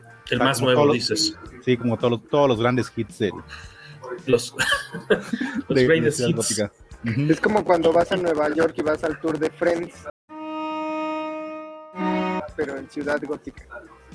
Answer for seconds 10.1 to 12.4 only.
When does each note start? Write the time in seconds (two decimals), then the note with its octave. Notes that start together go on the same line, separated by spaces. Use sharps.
10.34 D#4
11.95 F#3 D#4